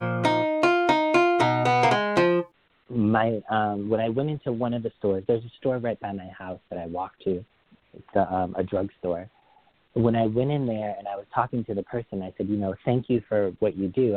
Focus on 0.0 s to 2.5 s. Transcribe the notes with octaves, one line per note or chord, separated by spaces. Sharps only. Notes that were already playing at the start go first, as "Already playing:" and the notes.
Already playing: A#2 F3
D#4
F4
D#4
F4
B2 D#4
B3
A#3
G#3
F3